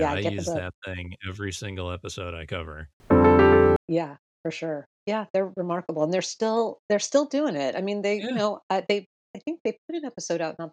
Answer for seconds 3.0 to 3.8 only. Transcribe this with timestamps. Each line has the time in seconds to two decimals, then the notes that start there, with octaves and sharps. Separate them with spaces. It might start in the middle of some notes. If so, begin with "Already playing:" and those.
3.10 F2 D3 G3 C4 A4
3.24 A4
3.39 G4
3.52 A4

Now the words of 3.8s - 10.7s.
Yeah, for sure. Yeah, they're remarkable, and they're still they're still doing it. I mean, they you know uh, they I think they put an episode out not